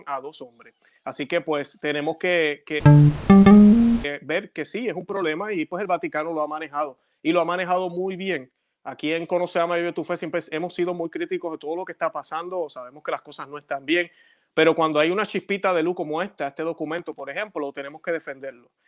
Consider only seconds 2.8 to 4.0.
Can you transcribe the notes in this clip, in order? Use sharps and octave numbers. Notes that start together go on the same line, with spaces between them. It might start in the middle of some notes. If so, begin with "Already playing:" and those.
D3
G3
G3
G#3
A#3